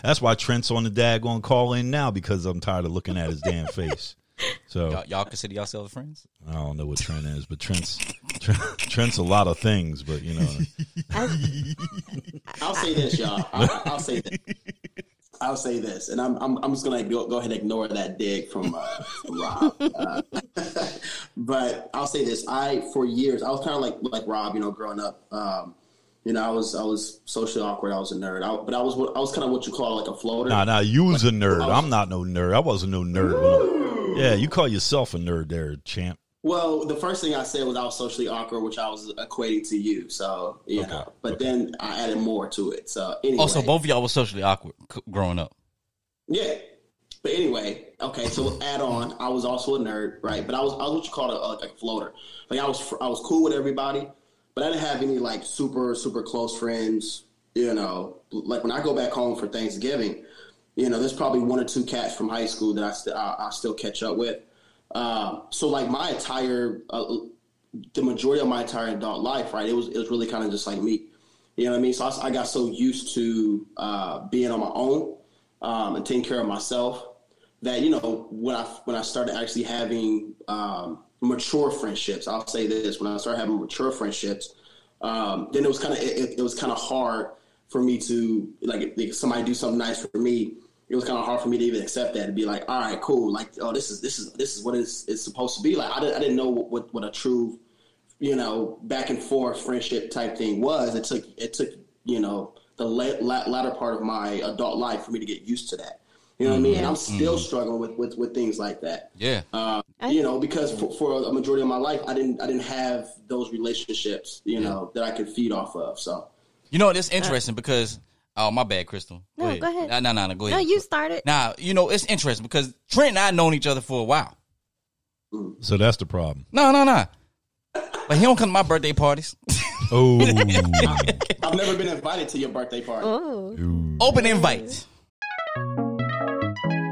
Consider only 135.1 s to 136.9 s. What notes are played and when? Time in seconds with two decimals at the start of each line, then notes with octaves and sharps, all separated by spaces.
135.22 G#5
135.31 F#5
135.38 E5
135.47 D#5
135.55 B2 C#5
135.77 A#3 C#4
135.99 B2 E5
136.09 D#5
136.13 E5
136.21 A#3 C#4
136.28 C#5
136.42 G#2 E5
136.56 B5
136.64 E3 G#3 C#4
136.70 G#5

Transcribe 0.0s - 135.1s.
That's why Trent's on the daggone call in now because I'm tired of looking at his damn face. So Y'all, y'all consider yourselves friends? I don't know what Trent is, but Trent's Trent, Trent's a lot of things. But you know, I'll say this, y'all. I'll, I'll say this. I'll say this, and I'm I'm, I'm just gonna go, go ahead and ignore that dig from, uh, from Rob. Uh, but I'll say this: I for years I was kind of like like Rob, you know, growing up. Um, you know, I was I was socially awkward. I was a nerd, I, but I was I was kind of what you call like a floater. nah, nah, you was a nerd. I'm not no nerd. I wasn't no nerd. When I- yeah, you call yourself a nerd, there, champ. Well, the first thing I said was I was socially awkward, which I was equating to you. So you Okay. know, but then I added more to it. So anyway, oh, Also, both of y'all were socially awkward growing up. Yeah. But anyway, okay. So add on, I was also a nerd, right? But I was I was what you call a, like a floater. Like I was I was cool with everybody, but I didn't have any like super super close friends. You know, like when I go back home for Thanksgiving, you know, there's probably one or two cats from high school that I still I, I still catch up with. Um, so like my entire uh, the majority of my entire adult life, right? It was it was really kind of just like me. You know what I mean? So I, I got so used to uh, being on my own um, and taking care of myself that you know when I when I started actually having um, mature friendships, I'll say this: when I started having mature friendships, um, then it was kind of it, it was kind of hard for me to like if somebody do something nice for me. It was kind of hard for me to even accept that and be like, all right, cool, like oh this is this is this is what it's, it's supposed to be like. I didn't I didn't know what what, what a true you know, back and forth friendship type thing was. It took it took you know the la- la- latter part of my adult life for me to get used to that. You know what I mean? And I'm still struggling with, with with things like that. Yeah. Uh, you know, because for, for a majority of my life, I didn't I didn't have those relationships, you know, that I could feed off of. So You know, it's interesting because oh my bad, Crystal. No, go ahead. No, no, no, no, go No, ahead. you started. Now, you know, it's interesting because Trent and I known each other for a while. So that's the problem. No, no, no. But he don't come to my birthday parties. Oh, I've never been invited to your birthday party. Oh, Open invite.